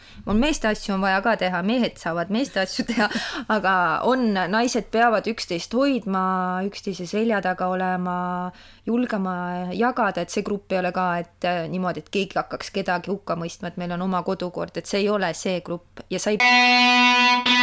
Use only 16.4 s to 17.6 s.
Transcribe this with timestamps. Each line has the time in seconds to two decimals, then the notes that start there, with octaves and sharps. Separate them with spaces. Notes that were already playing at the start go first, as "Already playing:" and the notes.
Already playing: B3
17.46 B3